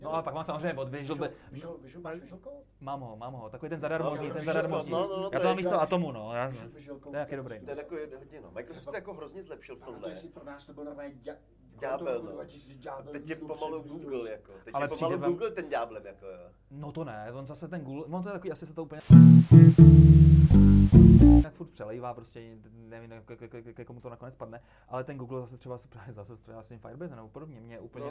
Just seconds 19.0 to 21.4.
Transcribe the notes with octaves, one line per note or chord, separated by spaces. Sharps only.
B2 E3 A#3
B2 D3 E3
D#2 D3 E3
G1 G2
A1 D2 A2 F3
A#1 D3 D4